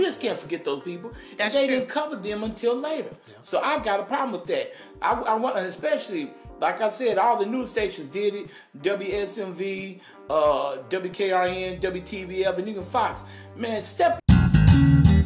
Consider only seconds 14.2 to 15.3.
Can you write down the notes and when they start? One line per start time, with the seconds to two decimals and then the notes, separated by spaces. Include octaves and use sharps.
14.28 E1 B1 F2
14.54 G#1 G#2
14.70 D#2 C#3 C#4
15.04 D#2 G3